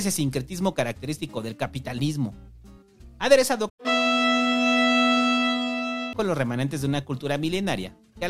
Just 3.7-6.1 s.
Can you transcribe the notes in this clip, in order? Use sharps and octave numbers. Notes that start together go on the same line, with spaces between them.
B3 E5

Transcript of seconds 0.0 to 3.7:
ese sincretismo característico del capitalismo. Aderezado